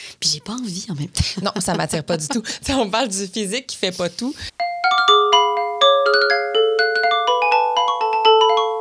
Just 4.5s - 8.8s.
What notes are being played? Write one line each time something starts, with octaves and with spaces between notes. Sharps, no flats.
F5
F#5 F6
D6
F6
G#4 D6
F5 B5
F5
C#5 D6
G#4 F6
F#6
F6
F5 G#6
A4
F5 F#6
F#6
F5
D6
B4 B5
G#5
B4 A5
F5 B5
C#6
A4 A5
A5
A4 A5
B5
F5
C#6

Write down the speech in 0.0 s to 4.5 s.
Puis j'ai pas envie en même temps. Non, ça m'attire pas du tout. Tu sais, on parle du physique qui fait pas tout.